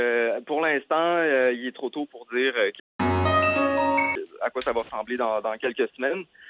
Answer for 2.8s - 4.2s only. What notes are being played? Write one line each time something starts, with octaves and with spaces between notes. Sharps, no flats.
F#2
D#5
E7
C#4
A#5
C#7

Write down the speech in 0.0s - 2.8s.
pour l'instant, il est trop tôt pour dire